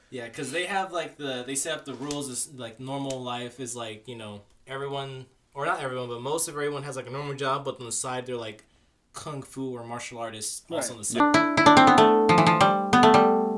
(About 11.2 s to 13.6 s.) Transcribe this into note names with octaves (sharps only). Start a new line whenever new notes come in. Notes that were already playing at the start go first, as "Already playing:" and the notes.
Already playing: D4
E4
E4
D4
C4
B3
A3
F3
E3
F3
G3
B3
A3
G3